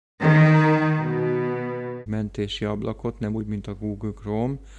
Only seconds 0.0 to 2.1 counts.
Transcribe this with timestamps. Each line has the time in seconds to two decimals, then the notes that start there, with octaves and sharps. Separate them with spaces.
0.21 D#3
1.00 B2